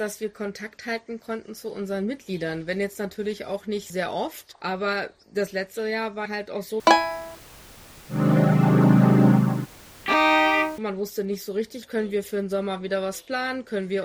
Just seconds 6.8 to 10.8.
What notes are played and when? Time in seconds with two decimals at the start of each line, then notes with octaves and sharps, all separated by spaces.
6.87 E4 G#5
8.07 C3 D#3 F#3 G#3 C4 D4
10.08 D#4 G4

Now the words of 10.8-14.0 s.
man wusste nicht so richtig, können wir für den Sommer wieder was planen, können wir